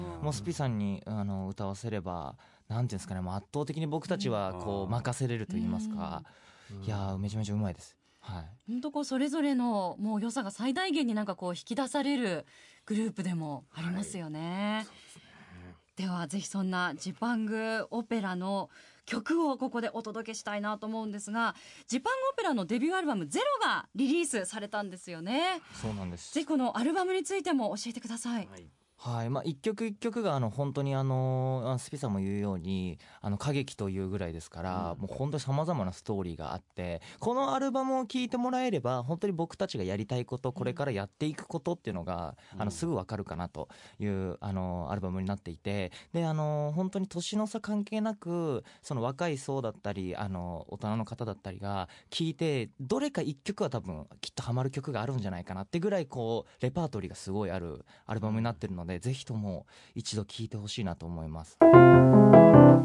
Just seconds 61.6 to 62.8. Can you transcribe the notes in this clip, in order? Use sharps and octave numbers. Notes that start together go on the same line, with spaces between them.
E4
C3 F4
C3
G#3
E3 E4
C3 D4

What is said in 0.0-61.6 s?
もうスピさんにあの歌わせればなんていうんですかねもう圧倒的に僕たちはこううん。任せれると言いますか、いやーめちゃめちゃうまいです。はい本当こうそれぞれのもう良さが最大限になんかこう引き出されるグループでもありますよね。ではぜひそんなジパングオペラの曲をここでお届けしたいなと思うんですがジパングオペラのデビューアルバム「ゼロがリリースされたんですよね。そうなんですぜひこのアルバムについても教えてください。はいまあ、一曲一曲があの本当にあのあスピさんも言うようにあの歌劇というぐらいですから、もう本当にさまざまなストーリーがあってこのアルバムを聴いてもらえれば本当に僕たちがやりたいことこれからやっていくことっていうのが、あのすぐ分かるかなというあのアルバムになっていてであの本当に年の差関係なくその若い層だったりあの大人の方だったりが聴いてどれか一曲は多分きっとハマる曲があるんじゃないかなってぐらいこうレパートリーがすごいあるアルバムになってるので、ぜひとも一度聴いてほしいなと思います。